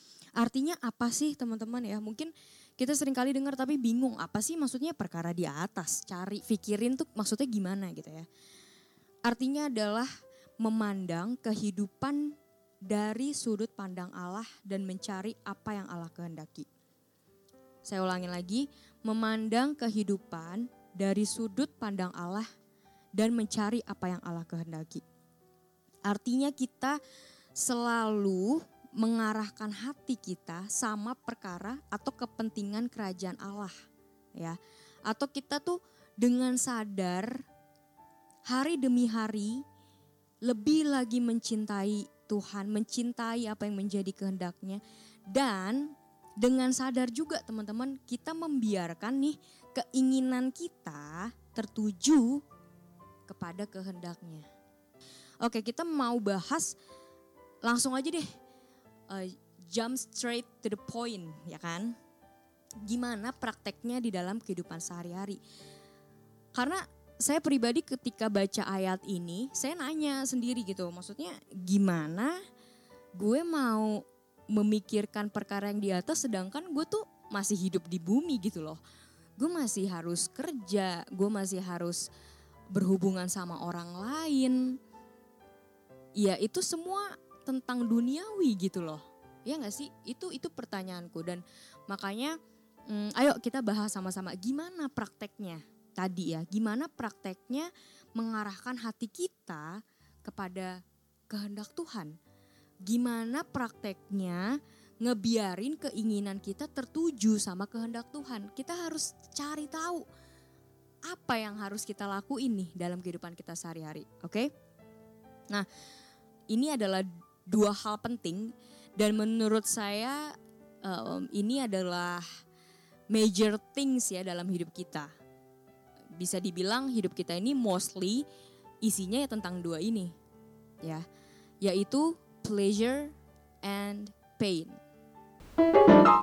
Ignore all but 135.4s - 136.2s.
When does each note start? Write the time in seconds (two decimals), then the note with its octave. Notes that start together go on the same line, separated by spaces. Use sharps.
135.58 E4
135.73 G4 G#4 C#5
135.87 F3 G3 A3 D4 D#4
136.05 G#5 A#5 C6 D#6 E6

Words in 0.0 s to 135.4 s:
Artinya apa sih teman-teman ya? Mungkin kita sering kali dengar tapi bingung apa sih maksudnya perkara di atas. Cari, pikirin tuh maksudnya gimana gitu ya. Artinya adalah memandang kehidupan dari sudut pandang Allah dan mencari apa yang Allah kehendaki. Saya ulangi lagi, memandang kehidupan dari sudut pandang Allah dan mencari apa yang Allah kehendaki. Artinya kita selalu mengarahkan hati kita sama perkara atau kepentingan kerajaan Allah ya. Atau kita tuh dengan sadar hari demi hari lebih lagi mencintai Tuhan, mencintai apa yang menjadi kehendaknya dan dengan sadar juga teman-teman kita membiarkan nih keinginan kita tertuju kepada kehendaknya. Oke kita mau bahas langsung aja deh uh, jump straight to the point ya kan. Gimana prakteknya di dalam kehidupan sehari-hari. Karena saya pribadi ketika baca ayat ini, saya nanya sendiri gitu, maksudnya gimana gue mau memikirkan perkara yang di atas sedangkan gue tuh masih hidup di bumi gitu loh. Gue masih harus kerja, gue masih harus berhubungan sama orang lain. Ya itu semua tentang duniawi gitu loh. Ya gak sih? Itu itu pertanyaanku dan makanya hmm, ayo kita bahas sama-sama gimana prakteknya tadi ya, gimana prakteknya mengarahkan hati kita kepada kehendak Tuhan. Gimana prakteknya ngebiarin keinginan kita tertuju sama kehendak Tuhan. Kita harus cari tahu apa yang harus kita lakuin nih dalam kehidupan kita sehari-hari, oke? Okay? Nah, ini adalah dua hal penting dan menurut saya um, ini adalah major things ya dalam hidup kita. Bisa dibilang hidup kita ini mostly isinya ya tentang dua ini. Ya, yaitu pleasure and pain.